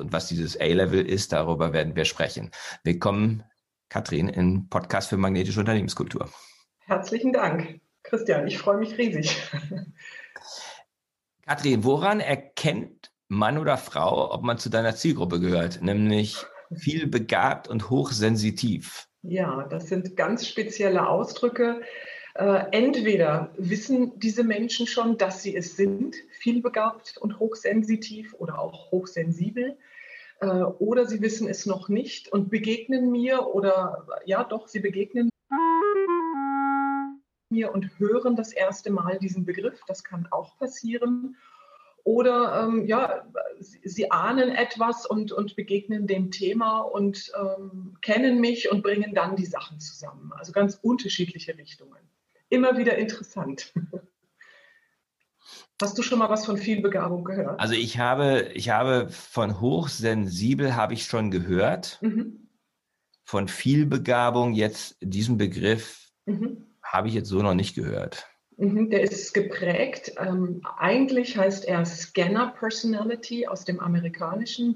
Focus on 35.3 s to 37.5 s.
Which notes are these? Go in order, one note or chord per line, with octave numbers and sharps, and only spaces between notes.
C#4
E4
G#4
G4
F4
E4
C#4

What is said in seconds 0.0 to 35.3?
Und was dieses A-Level ist, darüber werden wir sprechen. Willkommen, Katrin, im Podcast für magnetische Unternehmenskultur. Herzlichen Dank, Christian. Ich freue mich riesig. Katrin, woran erkennt Mann oder Frau, ob man zu deiner Zielgruppe gehört? Nämlich viel begabt und hochsensitiv. Ja, das sind ganz spezielle Ausdrücke. Äh, entweder wissen diese Menschen schon, dass sie es sind, vielbegabt und hochsensitiv oder auch hochsensibel, äh, oder sie wissen es noch nicht und begegnen mir oder ja doch, sie begegnen